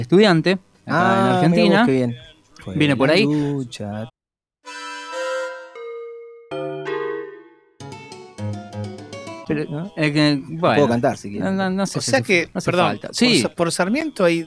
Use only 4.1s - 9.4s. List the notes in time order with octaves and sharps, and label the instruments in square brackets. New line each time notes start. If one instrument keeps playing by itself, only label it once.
[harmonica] D4 B4 [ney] B5 [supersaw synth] E6 G6
[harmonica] E4 F5 A#5 [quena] C5
[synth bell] A#4
D3 D#4 C5 G7
E4 F4 G4 G#4 A#4
[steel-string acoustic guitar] C#3
A4
F#4
G#2
F4
G#2
F#4
D3
C#5
E4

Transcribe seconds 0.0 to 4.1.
Estudiante acá Ah, en mira Argentina. vos, qué bien. Viene por ahí. lucha,